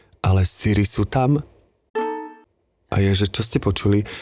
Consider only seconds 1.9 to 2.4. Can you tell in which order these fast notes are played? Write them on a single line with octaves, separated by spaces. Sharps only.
A4 C#4 D#4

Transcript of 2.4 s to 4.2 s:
A je, že čo ste počuli?